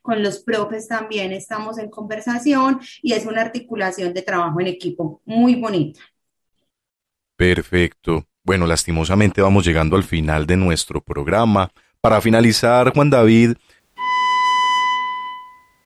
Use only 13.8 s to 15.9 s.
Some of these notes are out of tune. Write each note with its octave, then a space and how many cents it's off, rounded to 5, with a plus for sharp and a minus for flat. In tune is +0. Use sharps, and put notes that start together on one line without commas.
B5 +20